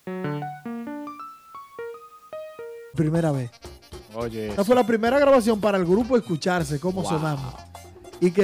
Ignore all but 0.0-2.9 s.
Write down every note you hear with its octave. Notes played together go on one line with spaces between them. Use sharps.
F#3
D3
F#5
A#3
D4
D6
E6
C#6
A#4
D#6
D#5
A#4